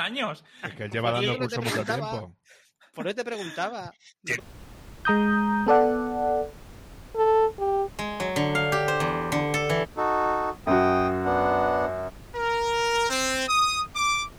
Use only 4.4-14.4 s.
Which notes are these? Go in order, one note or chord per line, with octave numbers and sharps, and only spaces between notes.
G#3 A#5 D#6 G6
B3 A4 D5 F#5
A4
G4
G#3
F#3
D3
F5
G4
C5
E2
D3
A4
E3
D#4 F#4 A4
F#2 F#4 G5 D#6
B3 D4 F#5
A#4
C4
D#6
D6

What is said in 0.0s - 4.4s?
años. Es que él lleva dando curso mucho tiempo. Por eso te preguntaba. Con